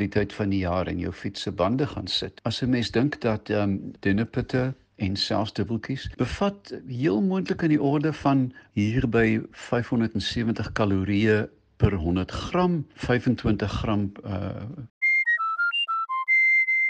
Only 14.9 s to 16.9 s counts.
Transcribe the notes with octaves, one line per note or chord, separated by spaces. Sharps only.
C7
A#6
E6
F6
F7
E6
C6
C7
C7